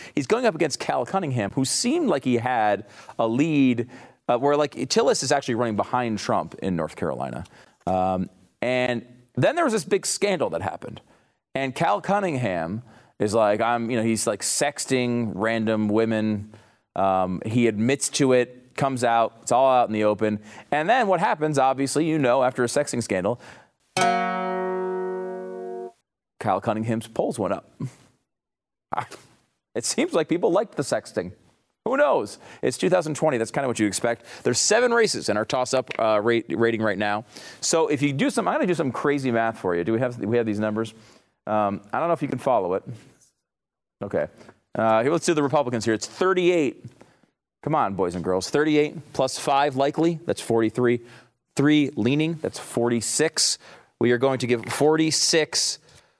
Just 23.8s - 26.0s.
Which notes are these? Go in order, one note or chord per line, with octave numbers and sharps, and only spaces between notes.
F#3 A#3